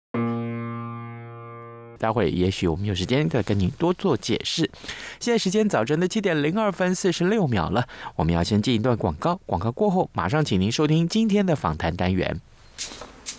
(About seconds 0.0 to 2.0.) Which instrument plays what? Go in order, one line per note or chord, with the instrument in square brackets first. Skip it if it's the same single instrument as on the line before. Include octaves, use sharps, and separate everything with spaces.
[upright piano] A#2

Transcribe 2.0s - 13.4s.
待会也许我们有时间再跟您多做解释。现在时间早晨的七点零二分四十六秒了，我们要先进一段广告，广告过后马上请您收听今天的访谈单元。